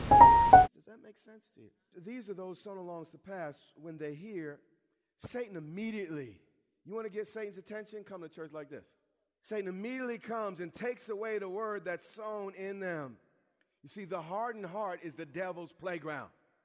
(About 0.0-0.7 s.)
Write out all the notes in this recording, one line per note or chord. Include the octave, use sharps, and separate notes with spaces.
G#5
A#5
F#5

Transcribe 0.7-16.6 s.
Does that make sense to you? These are those sown alongs to pass when they hear Satan immediately. You want to get Satan's attention? Come to church like this. Satan immediately comes and takes away the word that's sown in them. You see, the hardened heart is the devil's playground.